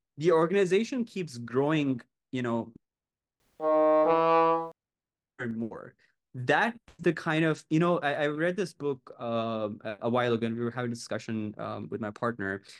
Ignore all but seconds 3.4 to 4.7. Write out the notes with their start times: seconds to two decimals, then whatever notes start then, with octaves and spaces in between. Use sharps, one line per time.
3.61 D#3
4.05 E3